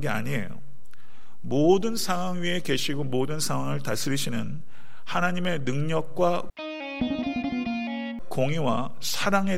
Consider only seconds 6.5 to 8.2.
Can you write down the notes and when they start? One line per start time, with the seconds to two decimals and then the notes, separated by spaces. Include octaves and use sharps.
6.59 D#4
6.80 C#4
7.01 B3 D#4
7.10 C#4
7.18 B3
7.24 C#4 F4
7.36 B3
7.44 C#4 F4
7.52 B3
7.66 A#3 F4
7.87 C#4